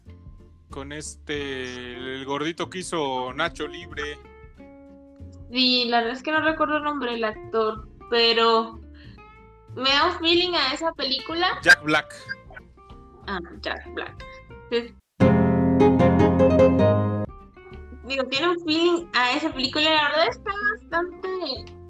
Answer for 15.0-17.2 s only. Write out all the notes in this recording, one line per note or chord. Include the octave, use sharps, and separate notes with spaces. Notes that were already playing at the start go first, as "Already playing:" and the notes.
F2 C3 G#3 C4 F4
D#4 G#4
F2 C3 G#3 C4 F4
D#4 G#4
G#4 C5
D#5
G#4 C5
G#2 G#3 A#4 D#5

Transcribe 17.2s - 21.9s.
digo, tiene un feeling a esa película. La verdad está bastante